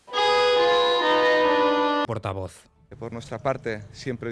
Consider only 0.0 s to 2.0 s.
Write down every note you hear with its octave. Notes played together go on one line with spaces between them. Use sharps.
G#4 B4
F4
D#4 B4
D4